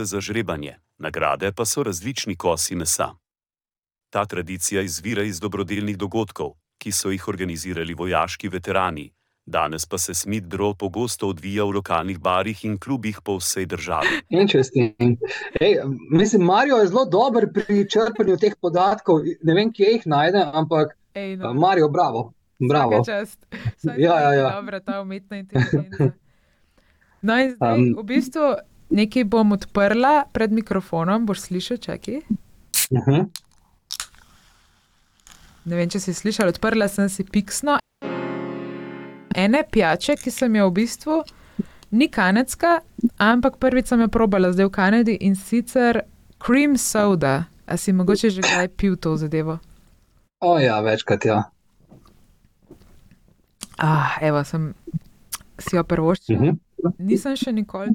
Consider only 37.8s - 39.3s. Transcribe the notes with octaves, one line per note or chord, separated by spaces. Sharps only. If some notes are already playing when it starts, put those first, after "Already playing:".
C3 F3 G#3 C#4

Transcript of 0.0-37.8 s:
za žrebanje, nagrade pa so različni kosi mesa. Ta tradicija izvira iz dobrodelnih dogodkov, ki so jih organizirali vojaški veterani, danes pa se Smith Draw pogosto odvija v lokalnih barih in klubih po vsej državi. Interesting. Ej, mislim, Marijo je zelo dober pri črpanju teh podatkov. Ne vem, kje jih najde, ampak Ej, no. Marijo, bravo. bravo. Čast. Ja, ja, ja. Dobra, ta umetna inteligenca. No, in zdaj, Um, v bistvu nekaj bom odprla pred mikrofonom, boš slišal, čakaj. Uh -huh. Ne vem, če si slišal, odprla sem si piksno